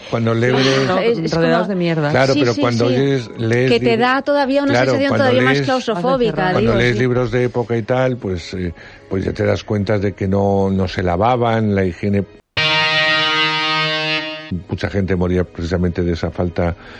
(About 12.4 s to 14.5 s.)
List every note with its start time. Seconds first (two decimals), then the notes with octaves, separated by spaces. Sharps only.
12.58 D#4 A#4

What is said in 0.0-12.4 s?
cuando lees- No, es- es rodeados como- de mierda. Claro, Sí, pero sí, cuando sí. oyes, lees Que te libros- da todavía una Claro, sensación todavía más lees- claustrofóbica, Cuando digo, lees sí. libros de época y tal, pues, eh, pues ya te das cuenta de que no, no se lavaban, la higiene,